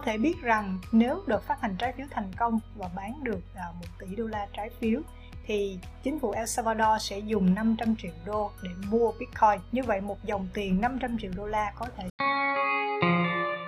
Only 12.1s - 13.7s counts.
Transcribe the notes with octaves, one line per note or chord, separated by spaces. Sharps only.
C#4
G#4
F3
D5